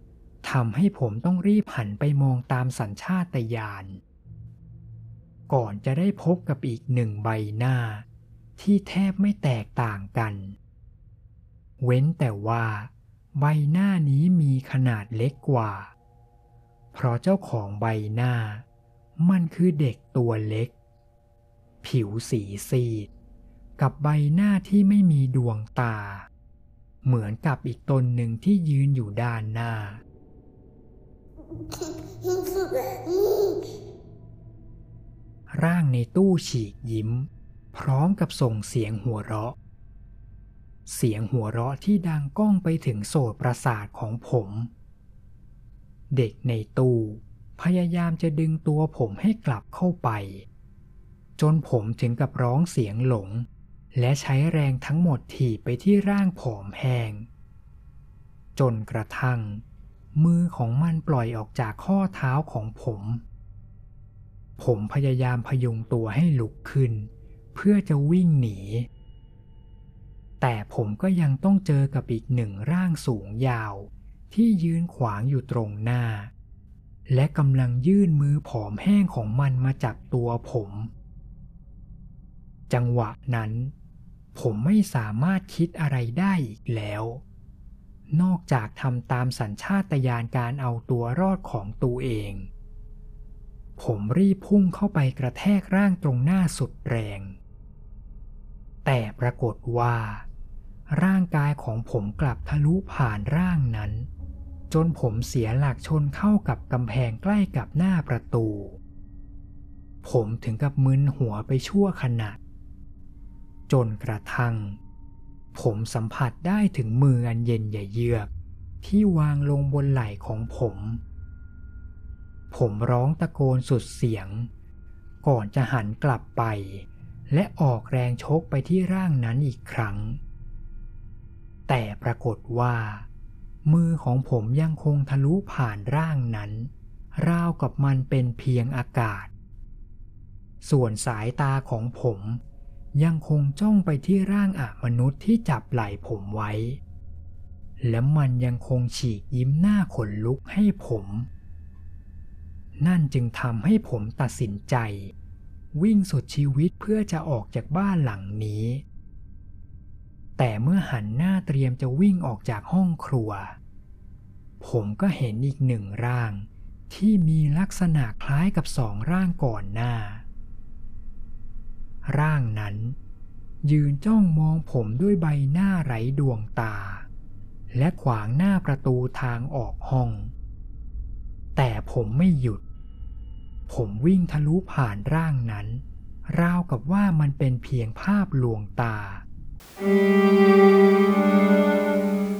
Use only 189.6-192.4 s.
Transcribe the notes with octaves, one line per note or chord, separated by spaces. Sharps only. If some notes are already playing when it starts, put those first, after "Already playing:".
G3 G#3 G4
D4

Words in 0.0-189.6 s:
ทำให้ผมต้องรีบหันไปมองตามสัญชาตญาณก่อนจะได้พบกับอีกหนึ่งใบหน้าที่แทบไม่แตกต่างกันเว้นแต่ว่าใบหน้านี้มีขนาดเล็กกว่าเพราะเจ้าของใบหน้ามันคือเด็กตัวเล็กผิวสีซีดกับใบหน้าที่ไม่มีดวงตาเหมือนกับอีกตนหนึ่งที่ยืนอยู่ด้านหน้าร่างในตู้ฉีกยิ้มพร้อมกับส่งเสียงหัวเราะเสียงหัวเราะที่ดังก้องไปถึงโสดประสาทของผมเด็กในตู้พยายามจะดึงตัวผมให้กลับเข้าไปจนผมถึงกับร้องเสียงหลงและใช้แรงทั้งหมดถีบไปที่ร่างผอมแห้งจนกระทั่งมือของมันปล่อยออกจากข้อเท้าของผมผมพยายามพยุงตัวให้ลุกขึ้นเพื่อจะวิ่งหนีแต่ผมก็ยังต้องเจอกับอีกหนึ่งร่างสูงยาวที่ยืนขวางอยู่ตรงหน้าและกำลังยื่นมือผอมแห้งของมันมาจับตัวผมจังหวะนั้นผมไม่สามารถคิดอะไรได้อีกแล้วนอกจากทำตามสัญชาตญาณการเอาตัวรอดของตัวเองผมรีบพุ่งเข้าไปกระแทกร่างตรงหน้าสุดแรงแต่ปรากฏว่าร่างกายของผมกลับทะลุผ่านร่างนั้นจนผมเสียหลักชนเข้ากับกำแพงใกล้กับหน้าประตูผมถึงกับมึนหัวไปชั่วขณะจนกระทั่งผมสัมผัสได้ถึงมืออันเย็นอย่เยือกที่วางลงบนไหล่ของผมผมร้องตะโกนสุดเสียงก่อนจะหันกลับไปและออกแรงชกไปที่ร่างนั้นอีกครั้งแต่ปรากฏว่ามือของผมยังคงทะลุผ่านร่างนั้นราวกับมันเป็นเพียงอากาศส่วนสายตาของผมยังคงจ้องไปที่ร่างอมนุษย์ที่จับไหล่ผมไว้และมันยังคงฉีกยิ้มหน้าขนลุกให้ผมนั่นจึงทำให้ผมตัดสินใจวิ่งสุดชีวิตเพื่อจะออกจากบ้านหลังนี้แต่เมื่อหันหน้าเตรียมจะวิ่งออกจากห้องครัวผมก็เห็นอีกหนึ่งร่างที่มีลักษณะคล้ายกับสองร่างก่อนหน้าร่างนั้นยืนจ้องมองผมด้วยใบหน้าไร้ดวงตาและขวางหน้าประตูทางออกห้องแต่ผมไม่หยุดผมวิ่งทะลุผ่านร่างนั้นราวกับว่ามันเป็นเพียงภาพลวงตา